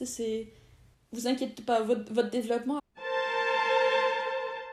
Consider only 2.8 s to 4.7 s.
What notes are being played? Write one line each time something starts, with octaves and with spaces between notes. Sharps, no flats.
A#4 C5 A5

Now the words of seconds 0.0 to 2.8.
sais, c'est... Vous inquiétez pas, votre, votre développement